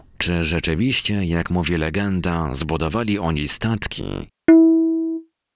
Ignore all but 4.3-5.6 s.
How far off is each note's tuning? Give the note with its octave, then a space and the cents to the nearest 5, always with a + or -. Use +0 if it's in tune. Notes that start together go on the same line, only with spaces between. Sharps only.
E4 -20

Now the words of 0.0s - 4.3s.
Czy rzeczywiście, jak mówi legenda, zbudowali oni statki